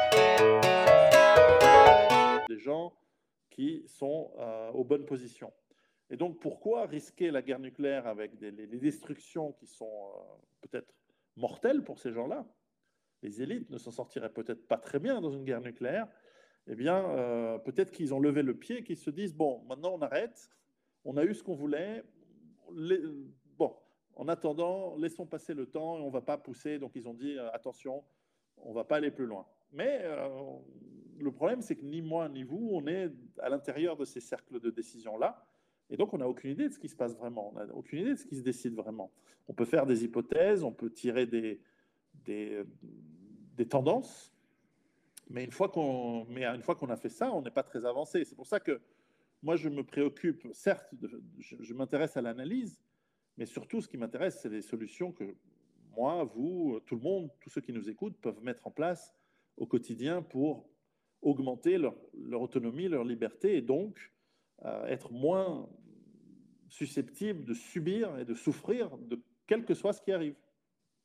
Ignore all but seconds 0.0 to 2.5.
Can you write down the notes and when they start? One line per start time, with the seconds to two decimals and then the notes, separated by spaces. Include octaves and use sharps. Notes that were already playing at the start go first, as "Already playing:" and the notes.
Already playing: D#5 F#5
0.12 F#3 A3
0.38 A2
0.63 F#3 A3
0.86 D#3 C#5 E5
1.12 G#3 C#4 E4
1.36 D#3 B4 D#5
1.49 B4
1.60 G#3 C#4 E4 B4
1.74 A4 C#5
1.86 G#3 F#5 A5
2.10 B3 F#4 A4